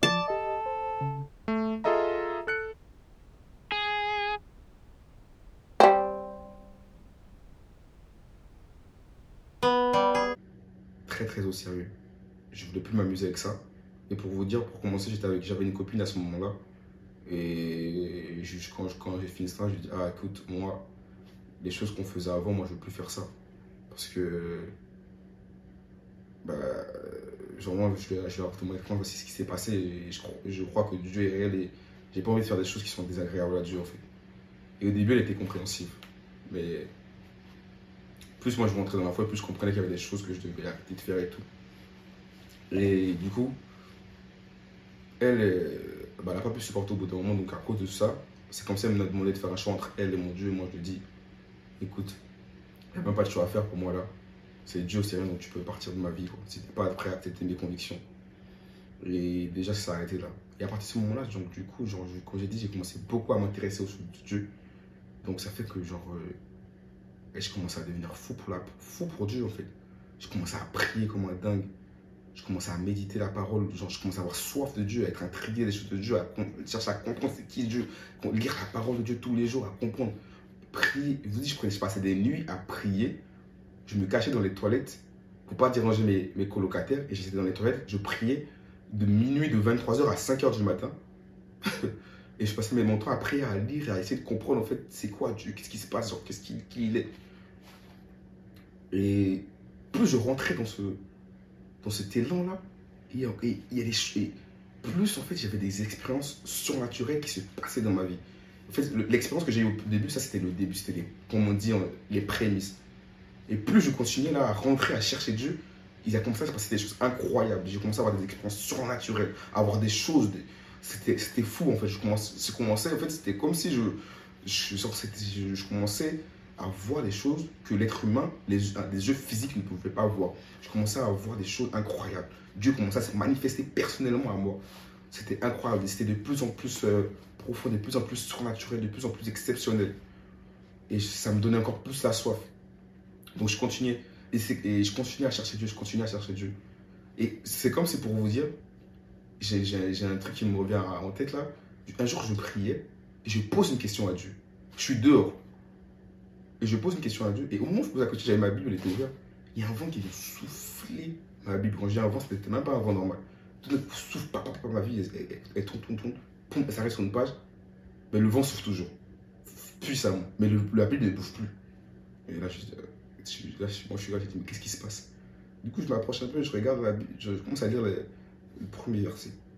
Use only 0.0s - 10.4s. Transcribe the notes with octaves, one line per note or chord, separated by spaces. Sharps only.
F3 D5 A5
G4 A4 D#5
C5
C#3
A3
F4 G#4 A4 D#5 E5 A#5
A4 F#6 C#7
G#4
G3 C4
B3
G3
G#4